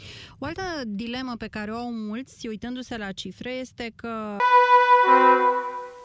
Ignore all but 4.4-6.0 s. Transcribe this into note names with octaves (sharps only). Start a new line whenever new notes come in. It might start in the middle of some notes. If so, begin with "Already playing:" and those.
Already playing: B4
C4 F#4